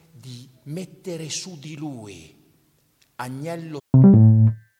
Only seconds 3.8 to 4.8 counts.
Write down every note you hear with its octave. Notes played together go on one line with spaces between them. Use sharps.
C3
G3
A2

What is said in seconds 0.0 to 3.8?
di mettere su di lui, agnello